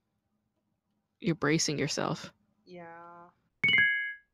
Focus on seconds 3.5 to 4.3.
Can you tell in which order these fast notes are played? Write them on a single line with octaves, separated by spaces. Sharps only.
C#7 F#7 C7 G#6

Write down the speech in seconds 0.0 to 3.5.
You're bracing yourself. Yeah,